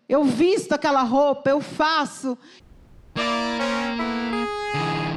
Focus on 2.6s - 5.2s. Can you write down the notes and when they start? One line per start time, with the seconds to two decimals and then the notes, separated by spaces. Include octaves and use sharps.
3.17 A#3 E4 D5
3.59 C4 C#4
3.99 A3 B3 E4
4.31 G#4
4.74 D3 E3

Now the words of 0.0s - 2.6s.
Eu visto aquela roupa, eu faço,